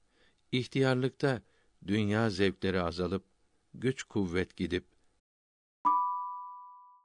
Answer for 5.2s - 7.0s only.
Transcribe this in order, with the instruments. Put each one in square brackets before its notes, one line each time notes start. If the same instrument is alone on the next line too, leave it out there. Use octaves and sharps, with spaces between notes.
[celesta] B5 D6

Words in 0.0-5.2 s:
İhtiyarlıkta dünya zevkleri azalıp güç kuvvet gidip